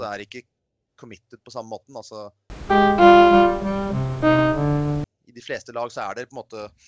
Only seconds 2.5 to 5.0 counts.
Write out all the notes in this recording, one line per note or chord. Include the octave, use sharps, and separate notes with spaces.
G#3 G4
G3 F4
G3
G3
C3
C3 D#4
D3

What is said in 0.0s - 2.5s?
Det er ikke committed på samme måten. altså